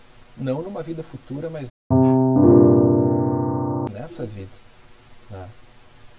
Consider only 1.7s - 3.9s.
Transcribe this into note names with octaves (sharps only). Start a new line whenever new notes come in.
C3
G2
A#2
G2